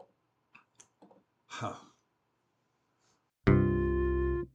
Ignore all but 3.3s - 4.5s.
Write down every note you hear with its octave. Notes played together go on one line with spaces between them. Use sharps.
C2 G2 C3 F4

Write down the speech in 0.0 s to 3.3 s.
huh.